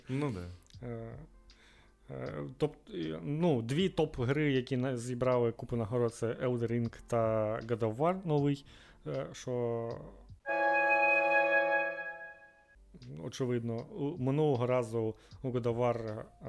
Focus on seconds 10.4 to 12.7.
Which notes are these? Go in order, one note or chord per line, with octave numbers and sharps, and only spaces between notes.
E3 F3 C#5 G#5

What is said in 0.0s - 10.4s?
Ну, да. Е, е, ну, Дві топ-гри, які зібрали купу нагород, це Elder Ring та God of War новий. Е, що